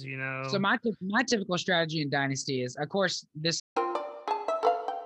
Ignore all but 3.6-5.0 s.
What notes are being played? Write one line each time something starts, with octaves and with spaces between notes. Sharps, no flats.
C4 F4 A#4
D5
G#4 A5
E5
A4 B4 F5
G5